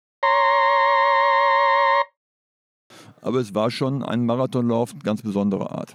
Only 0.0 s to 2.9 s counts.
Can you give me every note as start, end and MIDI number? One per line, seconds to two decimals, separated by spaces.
0.23 2.02 73
0.23 2.02 82
0.23 2.02 84